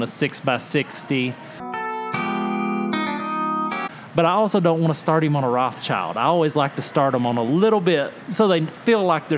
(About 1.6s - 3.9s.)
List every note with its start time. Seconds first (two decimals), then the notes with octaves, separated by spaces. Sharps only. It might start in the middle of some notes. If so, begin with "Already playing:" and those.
Already playing: F#3 B3
1.74 A4
2.13 F3 G#3 B3 G4
2.93 D#4
3.07 D4
3.20 D#4
3.71 F#3 A#3 C#4 G4